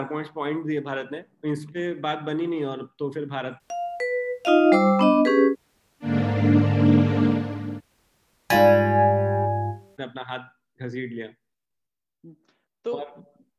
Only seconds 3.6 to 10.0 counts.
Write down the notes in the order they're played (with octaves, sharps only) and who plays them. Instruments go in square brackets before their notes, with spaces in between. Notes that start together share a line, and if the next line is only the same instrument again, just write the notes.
[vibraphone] F5
B4
D#4 F4 D#5 F5
G3 C5 D6 E6
B3 D4 D#5
C#4 G4 G#4 B4
[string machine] G#2 D3 A#3 D4
[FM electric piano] G#2 F4 G#5 [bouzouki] G3